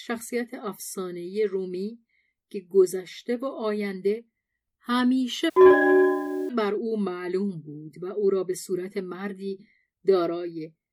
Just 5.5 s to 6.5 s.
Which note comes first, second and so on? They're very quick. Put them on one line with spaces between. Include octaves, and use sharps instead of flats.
F#4 D#5 D4 D5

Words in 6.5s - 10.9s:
بر او معلوم بود و او را به صورت مردی دارای